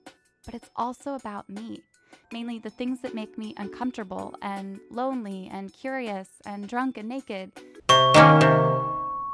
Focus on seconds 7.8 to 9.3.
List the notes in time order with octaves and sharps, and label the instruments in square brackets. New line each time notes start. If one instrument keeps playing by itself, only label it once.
[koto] C3 [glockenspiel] C#6
[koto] D#3 A#3 C#4
C3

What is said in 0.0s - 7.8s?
but it's also about me. Mainly the things that make me uncomfortable and lonely and curious and drunk and naked